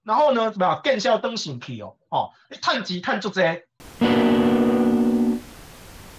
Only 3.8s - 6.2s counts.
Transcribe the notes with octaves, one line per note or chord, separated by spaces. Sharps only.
A#3 B3 D4 F#4 B4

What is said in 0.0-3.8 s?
然后呢，怎么样更是要登行批哦，哦，你探级探足这